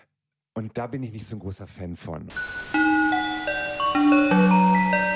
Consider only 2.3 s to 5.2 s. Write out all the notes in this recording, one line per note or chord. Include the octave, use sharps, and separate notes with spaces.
F#6
D#4
F#5
D5
C#6
D4
C#5
F#3
A#5
B6
D5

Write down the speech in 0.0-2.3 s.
und da bin ich nicht so ein großer Fan von.